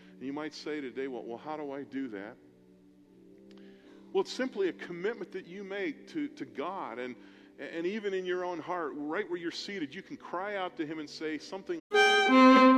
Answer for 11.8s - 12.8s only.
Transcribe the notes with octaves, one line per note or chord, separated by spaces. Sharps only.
G#4 G5
C4